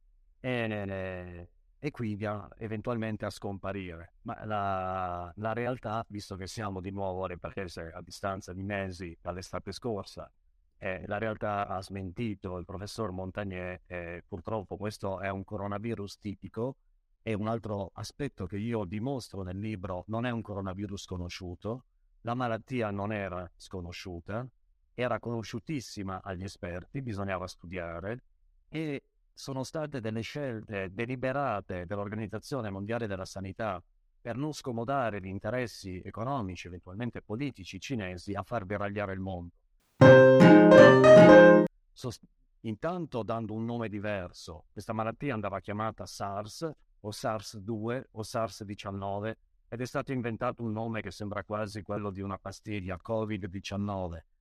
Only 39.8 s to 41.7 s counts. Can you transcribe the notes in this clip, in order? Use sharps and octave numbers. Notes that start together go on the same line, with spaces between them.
C3 C5
F3 G#3 D#4
C5
C3 D5
D#5
F3 G#3 D#4
C5